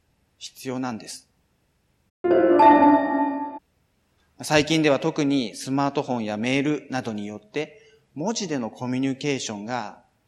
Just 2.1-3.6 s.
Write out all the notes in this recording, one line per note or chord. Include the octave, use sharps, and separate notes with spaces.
F4
E4 C5
D4
E5 A5
D4
C#4